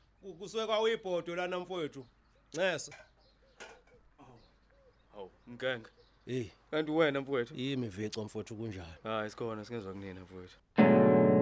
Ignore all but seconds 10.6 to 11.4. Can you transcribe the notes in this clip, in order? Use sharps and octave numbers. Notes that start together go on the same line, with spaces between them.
G#2 B2 D3 F#3 G#3 A3